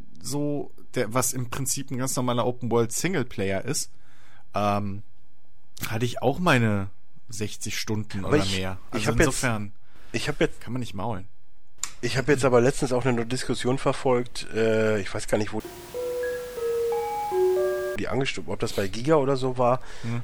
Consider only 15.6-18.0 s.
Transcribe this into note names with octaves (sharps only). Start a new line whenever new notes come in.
F4
B4
G#6
A#4
G#5
F#4
D5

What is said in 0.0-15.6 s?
so, der, was im Prinzip ein ganz normaler Open-World-Singleplayer ist, ähm, hatte ich auch meine 60 Stunden Aber oder ich, mehr. Also ich insofern, jetzt, ich habe jetzt, kann man nicht maulen. Ich habe jetzt aber letztens auch eine Diskussion verfolgt, äh, ich weiß gar nicht, wo